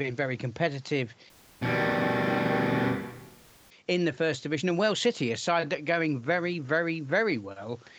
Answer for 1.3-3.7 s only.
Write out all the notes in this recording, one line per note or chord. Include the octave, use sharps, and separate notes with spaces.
B2 D#3 G3